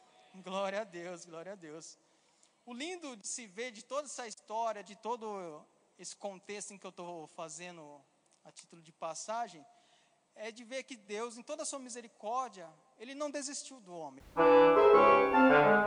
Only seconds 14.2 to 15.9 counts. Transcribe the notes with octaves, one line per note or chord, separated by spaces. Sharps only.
E3 D4
G#4 A#4 C5 E5
C#2 G#2 C#4 G4 B4 C#6
C4 F5 A5
D3
G#3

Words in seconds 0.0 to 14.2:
Glória a Deus, glória a Deus. O lindo de se ver de toda essa história, de todo esse contexto em que eu estou fazendo a título de passagem, é de ver que Deus, em toda a sua misericórdia, ele não desistiu do homem,